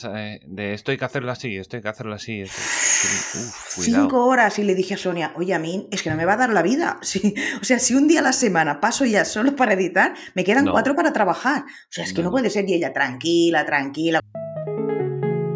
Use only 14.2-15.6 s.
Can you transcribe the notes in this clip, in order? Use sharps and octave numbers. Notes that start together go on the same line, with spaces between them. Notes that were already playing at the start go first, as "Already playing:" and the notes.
Already playing: G#2
D#3 A3 E5
D#3 D#5
G#4
A3 C#4 A4
G#4
C#3 F#4
E3 A3 G#4